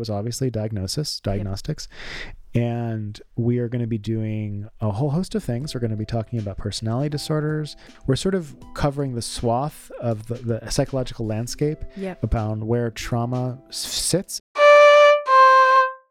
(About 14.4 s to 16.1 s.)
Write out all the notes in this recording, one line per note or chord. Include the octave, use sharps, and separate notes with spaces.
D5
C5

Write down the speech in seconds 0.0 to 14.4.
was obviously diagnosis diagnostics yep. And we are going to be doing a whole host of things. We're going to be talking about personality disorders. We're sort of covering the swath of the, the psychological landscape yep. about where trauma sits.